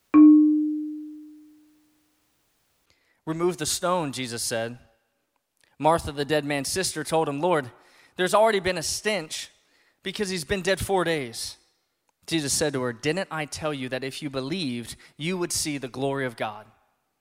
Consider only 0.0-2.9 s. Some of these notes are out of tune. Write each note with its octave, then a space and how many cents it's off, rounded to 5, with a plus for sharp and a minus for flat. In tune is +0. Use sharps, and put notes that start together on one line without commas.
D#4 -45